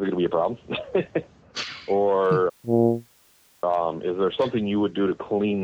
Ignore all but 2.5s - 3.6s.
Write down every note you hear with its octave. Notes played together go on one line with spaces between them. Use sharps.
A#2